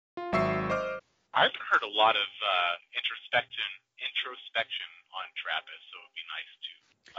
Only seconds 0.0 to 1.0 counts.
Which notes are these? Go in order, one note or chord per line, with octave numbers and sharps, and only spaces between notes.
F4
G#1 F#3 E5 C#6 E6 C7
C5 D#5 D6 F6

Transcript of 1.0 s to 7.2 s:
I haven't heard a lot of uh, introspection introspection on Trapis, so it would be nice to.